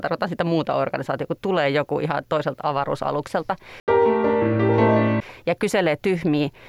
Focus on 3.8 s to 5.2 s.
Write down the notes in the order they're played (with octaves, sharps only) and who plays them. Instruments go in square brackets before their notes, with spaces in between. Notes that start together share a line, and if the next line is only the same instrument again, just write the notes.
[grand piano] G4 [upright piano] A#4
[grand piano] A3
[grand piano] D4 [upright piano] A#4
[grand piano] A2
G4
[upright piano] A#4
[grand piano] A3 [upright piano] C5
[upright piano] D#5
[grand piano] D4